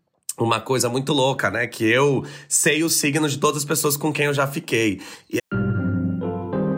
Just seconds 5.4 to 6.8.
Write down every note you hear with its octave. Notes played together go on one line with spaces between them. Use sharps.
A#1 G#2 B2 G3 F4 F6
G2 F3 F#3 C4
F4 A4 B4
D#3 G3 C4 G#4 C5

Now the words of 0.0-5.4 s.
uma coisa muito louca, né? Que eu sei o signo de todas as pessoas com quem eu já fiquei, e